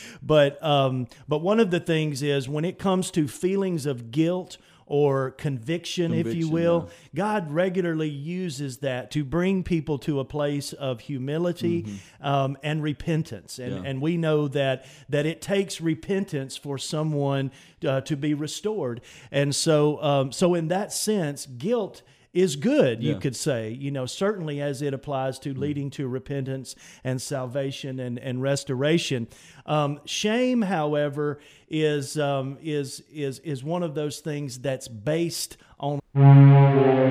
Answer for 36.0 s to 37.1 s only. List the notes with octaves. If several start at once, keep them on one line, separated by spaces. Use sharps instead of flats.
C#3
C3